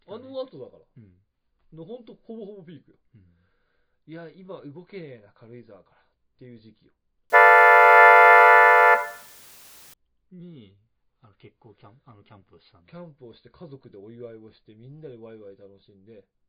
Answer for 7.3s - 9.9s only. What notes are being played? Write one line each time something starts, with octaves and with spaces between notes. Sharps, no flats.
A4 B4 D5 F5